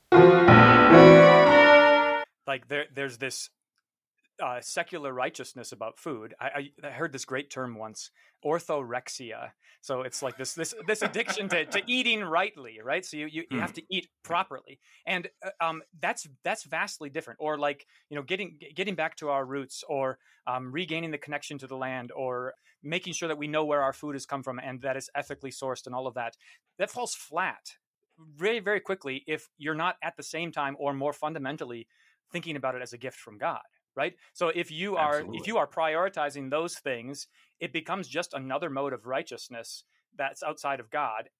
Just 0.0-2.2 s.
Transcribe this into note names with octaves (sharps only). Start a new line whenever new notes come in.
F3 F4 F#4
A#1 A3 B3
E3 C4 F#4 D5 B5 C#6
D4 A#4 A#5